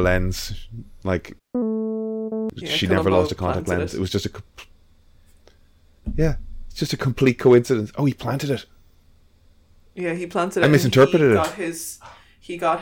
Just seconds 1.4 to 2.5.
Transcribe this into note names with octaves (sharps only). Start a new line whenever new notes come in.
B3
A3
A3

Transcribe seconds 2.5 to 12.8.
Yeah, she never lost a contact lens it. it. was just a yeah it's just a complete coincidence oh he planted it yeah. He planted. I it and misinterpreted he it. Got his he got